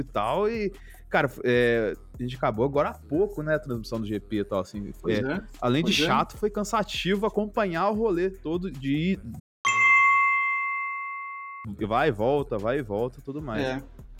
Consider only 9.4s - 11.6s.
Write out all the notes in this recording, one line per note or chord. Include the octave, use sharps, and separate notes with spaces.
C#6 C7 E7